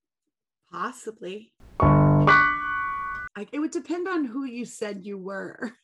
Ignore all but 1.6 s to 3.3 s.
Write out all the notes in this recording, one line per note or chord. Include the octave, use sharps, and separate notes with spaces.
G1 C#6
C#6 D6 F#6 B6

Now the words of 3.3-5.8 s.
I, it would depend on who you said you were.